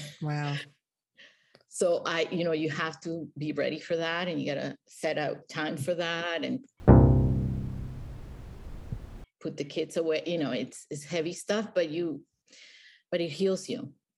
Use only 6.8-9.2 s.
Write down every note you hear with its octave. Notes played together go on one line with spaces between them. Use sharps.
C2 G2 A#2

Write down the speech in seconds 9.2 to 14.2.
put the kids away. You know, it's it's heavy stuff, but you, but it heals you.